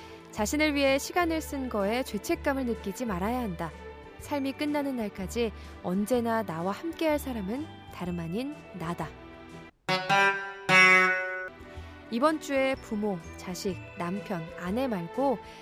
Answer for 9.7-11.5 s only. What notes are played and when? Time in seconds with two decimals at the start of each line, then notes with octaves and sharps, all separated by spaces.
9.89 F#3
10.09 G3
10.69 F#3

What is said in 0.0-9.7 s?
자신을 위해 시간을 쓴 거에 죄책감을 느끼지 말아야 한다. 삶이 끝나는 날까지 언제나 나와 함께할 사람은 다름 아닌 나다.